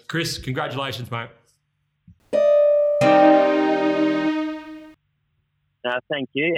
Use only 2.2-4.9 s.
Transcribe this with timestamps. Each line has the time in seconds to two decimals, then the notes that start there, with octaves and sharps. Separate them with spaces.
2.33 D5 D#5
3.01 D#3 G3 C4 D#4